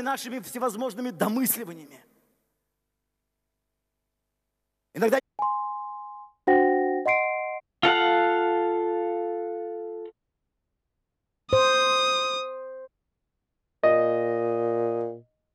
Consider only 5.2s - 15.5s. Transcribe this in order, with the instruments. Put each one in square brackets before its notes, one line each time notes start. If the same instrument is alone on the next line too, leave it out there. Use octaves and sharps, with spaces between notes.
[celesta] G#5 C6
D4 F#4 C5 F#5 G5 A#6
D#5 F#5 C6 C7 D7
[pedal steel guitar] F4 A4 F5 F#5
[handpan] C5 [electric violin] D#6
[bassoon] A#2 [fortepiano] D#5